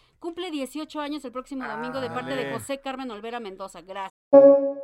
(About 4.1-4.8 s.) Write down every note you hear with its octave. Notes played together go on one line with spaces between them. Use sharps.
C#4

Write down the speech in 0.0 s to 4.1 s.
Cumple 18 años el próximo domingo de parte de. José Carmen Olvera Mendoza. Gracias.